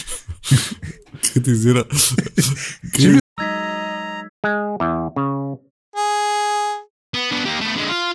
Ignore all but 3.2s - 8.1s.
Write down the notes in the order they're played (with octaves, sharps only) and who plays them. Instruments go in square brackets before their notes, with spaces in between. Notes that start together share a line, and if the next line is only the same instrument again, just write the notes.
[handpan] F#3 G#3 D#4 [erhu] D#5 [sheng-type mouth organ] A#5 [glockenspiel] E6 G#6 B6
[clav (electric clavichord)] G#3
E2
C#3
[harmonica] G#4
[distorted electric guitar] B3
B3 D4
A#3 G4
A3 B3
D3 G#3
F4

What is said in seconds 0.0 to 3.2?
Kritisiere. Stimmt,